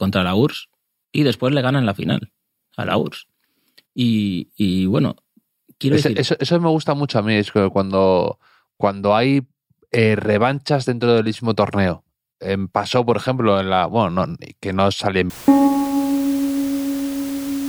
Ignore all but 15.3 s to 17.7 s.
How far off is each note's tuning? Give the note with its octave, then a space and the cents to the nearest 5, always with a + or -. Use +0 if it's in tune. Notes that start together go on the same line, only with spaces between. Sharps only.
C#4 +0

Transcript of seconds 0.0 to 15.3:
contra la URSS y después le ganan la final a la URSS. Y, bueno, quiero decir... Eso, me gusta mucho a mí, es que cuando, cuando hay eh, revanchas dentro del mismo torneo. Em, pasó, por ejemplo, en la. Bueno, que no salen